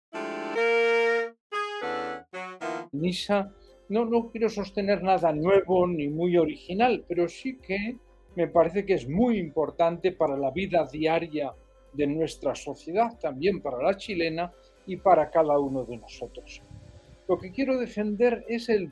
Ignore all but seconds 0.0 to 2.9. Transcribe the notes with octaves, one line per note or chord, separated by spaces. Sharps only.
F3 G#3 A3 D4 E4 G4
A#3 A#4
G#4
E2 C#4 D4 A4 B4 F#5
F#3
D#3 F3 A#3 B3 E4